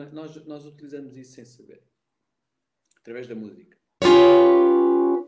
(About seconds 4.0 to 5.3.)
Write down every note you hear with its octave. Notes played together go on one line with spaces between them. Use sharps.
C#4 F4 G4 B4 C#5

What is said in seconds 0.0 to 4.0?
Nós, nós utilizamos isso sem saber. Através da música.